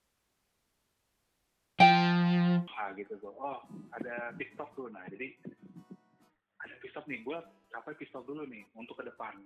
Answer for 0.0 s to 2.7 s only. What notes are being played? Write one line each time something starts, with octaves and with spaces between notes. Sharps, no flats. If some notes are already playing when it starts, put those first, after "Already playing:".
F3 G5